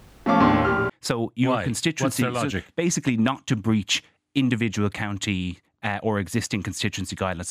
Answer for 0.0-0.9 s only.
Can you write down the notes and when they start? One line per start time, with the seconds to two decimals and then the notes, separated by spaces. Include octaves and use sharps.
0.26 F3 A3 C#4 F5 D6
0.40 D#2 A2 D4 C6
0.65 A#1 G4 F6